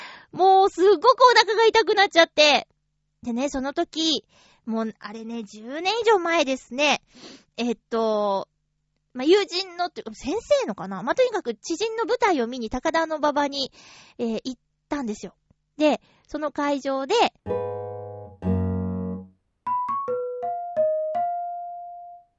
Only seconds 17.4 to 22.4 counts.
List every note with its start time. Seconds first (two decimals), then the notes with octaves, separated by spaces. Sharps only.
17.46 G#2 B4
18.42 F#2 F#3 A#3
19.67 B5
19.89 C#6
20.08 B4
20.43 F5
20.77 D#5
21.15 F5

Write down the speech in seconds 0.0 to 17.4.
もうすっごくお腹が痛くなっちゃって。でね、その時、もうあれね、10年以上前ですね。えっと、まあ、友人のて、先生のかなまあ、とにかく知人の舞台を見に高田の馬場に、えー、行ったんですよ。で、その会場で、